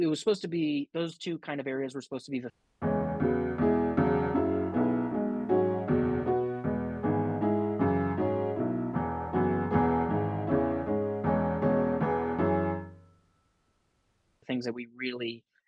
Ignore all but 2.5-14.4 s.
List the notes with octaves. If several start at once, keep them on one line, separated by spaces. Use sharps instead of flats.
F#1 E2 E3 G#3 C#4
E2 C#3 F#3 B3
E2 B2 G#3 E4 G#4
E1 E2 C#3 F#3
F#1 F#2 C#3 F#3 E4
B1 B2 B3 E4 G#4
B1 B2 G#3
G#2 F#3 C#4 F#4
F#1 E2 B2 F#3
B2 B3 F#4
E2 B2 G#3 B3
G#1 G#2 E3 B3 G#4
G#2 G#3 E4 G#4
F#2 C#3 E3
G#2 F#3 C#4 G#4
B1 B2 F#3 E4
E1 E2 E3
F#1 F#2 E3 B3 F#4
E1 E2 E3 B3 G#4
G#1 G#2 E3
E2 C#3 E3 C#4 E4
G#2 G#3 C#4 G#4
E1 E2 E3 G#3 C#4
E1 E2 B2 G#3 C#4
E1 E2 E3 B3 G#4
F#2 E3 C#4 E4 G#4